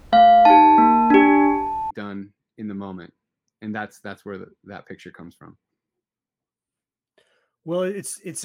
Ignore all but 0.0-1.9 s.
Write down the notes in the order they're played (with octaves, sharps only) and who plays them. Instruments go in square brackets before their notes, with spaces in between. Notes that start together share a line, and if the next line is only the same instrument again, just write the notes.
[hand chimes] A3 F5
D#4 G4 A5
A#3
D4 G4